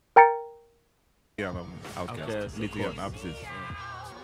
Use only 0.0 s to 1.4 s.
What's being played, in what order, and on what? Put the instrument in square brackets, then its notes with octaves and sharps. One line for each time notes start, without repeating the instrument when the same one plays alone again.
[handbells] A#4 G5 A#5 A6 C#7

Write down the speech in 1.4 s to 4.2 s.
grann om Outkast. Outkast, of lite grann, ja precis.